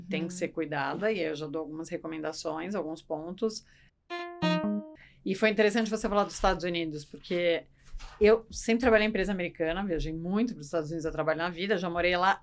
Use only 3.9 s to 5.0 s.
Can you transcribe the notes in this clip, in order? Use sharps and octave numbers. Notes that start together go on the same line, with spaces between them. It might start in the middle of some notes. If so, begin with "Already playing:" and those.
F4
F3 D#4
G#3